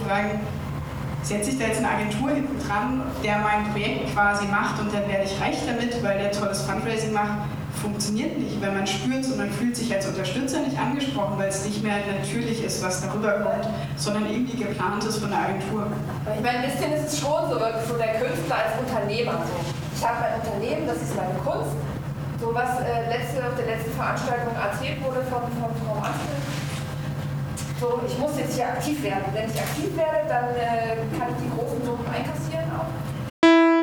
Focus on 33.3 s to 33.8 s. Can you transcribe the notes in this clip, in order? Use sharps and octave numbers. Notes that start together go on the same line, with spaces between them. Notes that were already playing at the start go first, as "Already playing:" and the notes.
E4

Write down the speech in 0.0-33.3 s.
fragen, setze ich da jetzt eine Agentur hinten dran, der mein Projekt quasi macht und dann werde ich reich damit, weil der tolles Fundraising macht funktioniert nicht, weil man spürt und man fühlt sich als Unterstützer nicht angesprochen, weil es nicht mehr natürlich ist, was darüber kommt, sondern irgendwie geplant ist von der Agentur. Ich meine, ein bisschen ist es schon so, so der Künstler als Unternehmer. So. Ich habe ein Unternehmen, das ist meine Kunst. So was äh, letzte, auf der letzten Veranstaltung erzählt wurde von, von Frau Askel. So, ich muss jetzt hier aktiv werden. Wenn ich aktiv werde, dann äh, kann ich die großen Summen einkassieren auch.